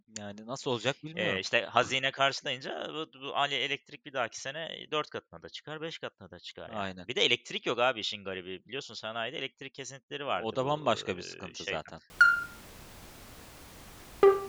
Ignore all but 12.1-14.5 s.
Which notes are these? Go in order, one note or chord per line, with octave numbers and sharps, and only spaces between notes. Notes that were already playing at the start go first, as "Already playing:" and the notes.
F6
G4